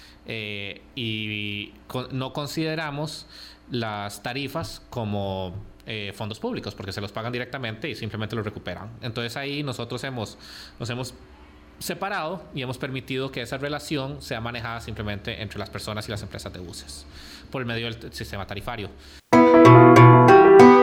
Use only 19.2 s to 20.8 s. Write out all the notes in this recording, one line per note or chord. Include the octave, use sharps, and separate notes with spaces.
B3 E4
E4
B2
F4
B2 F4
E4
G3 F#4
G4
B3 G4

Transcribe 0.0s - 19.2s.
Eh, y no consideramos las tarifas como eh, fondos públicos porque se los pagan directamente y simplemente los recuperan. Entonces ahí nosotros hemos, nos hemos separado y hemos permitido que esa relación sea manejada simplemente entre las personas y las empresas de buses por medio del sistema tarifario.